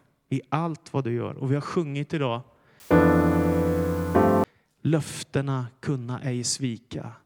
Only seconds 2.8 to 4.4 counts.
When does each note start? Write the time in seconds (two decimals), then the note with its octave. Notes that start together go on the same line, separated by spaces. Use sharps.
2.91 F2 E3 B3 D4 A4
4.15 G2 F3 A3 C4 G4